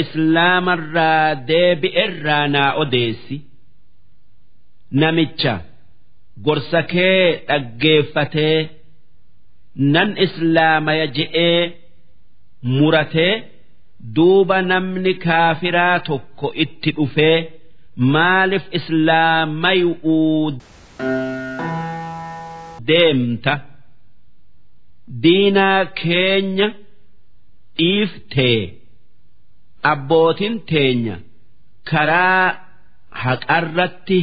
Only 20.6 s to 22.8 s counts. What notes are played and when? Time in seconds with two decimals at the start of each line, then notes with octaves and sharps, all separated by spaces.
20.99 C3
21.59 E3